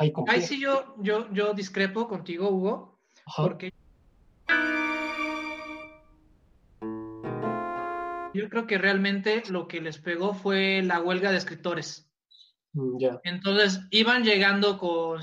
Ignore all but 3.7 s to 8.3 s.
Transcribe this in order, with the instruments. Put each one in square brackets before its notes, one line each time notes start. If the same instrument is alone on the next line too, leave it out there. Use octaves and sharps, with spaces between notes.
[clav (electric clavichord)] B3 E4 [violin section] D#4 D6
[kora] A2
B2 D#3 G#3
[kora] A3 C4 [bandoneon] F4
[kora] C#4 G#4